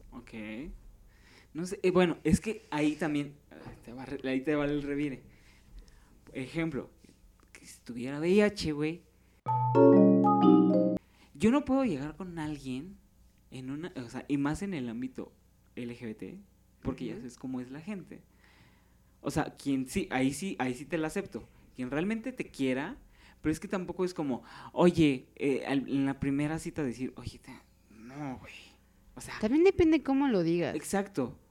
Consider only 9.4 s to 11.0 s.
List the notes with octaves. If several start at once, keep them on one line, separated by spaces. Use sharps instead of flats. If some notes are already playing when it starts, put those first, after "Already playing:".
B2 A5
C#4 F4 G4 A4 C#5 A#5
G3 D#5
G#5 D#6
F#3 C4 D#4 E4 G4
C5 D#5